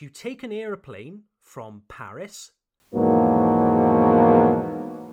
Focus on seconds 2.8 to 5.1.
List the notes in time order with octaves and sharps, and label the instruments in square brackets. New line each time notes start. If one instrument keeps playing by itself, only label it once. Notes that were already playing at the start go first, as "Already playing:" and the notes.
[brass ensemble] E2 G#2 B2 F3 F#3 A#3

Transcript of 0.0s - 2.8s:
you take an aeroplane from Paris